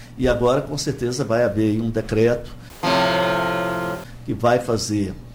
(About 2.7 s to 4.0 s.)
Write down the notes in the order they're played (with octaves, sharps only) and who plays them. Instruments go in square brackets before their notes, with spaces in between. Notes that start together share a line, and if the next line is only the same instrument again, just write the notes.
[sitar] A2 C3 F3